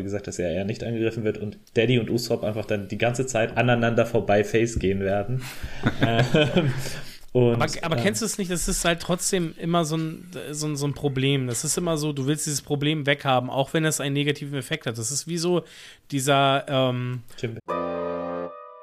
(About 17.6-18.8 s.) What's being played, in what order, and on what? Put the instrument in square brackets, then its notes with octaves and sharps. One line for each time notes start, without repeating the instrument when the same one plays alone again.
[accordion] F2 F3 [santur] B4 D5 D#5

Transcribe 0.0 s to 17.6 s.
gesagt, dass er eher nicht angegriffen wird und Daddy und Usopp einfach dann die ganze Zeit aneinander vorbei Face gehen werden. ähm, und, Aber, aber ähm, kennst du es nicht? Das ist halt trotzdem immer so ein, so, ein, so ein Problem. Das ist immer so, du willst dieses Problem weghaben, auch wenn es einen negativen Effekt hat. Das ist wie so dieser ähm, Jimbei.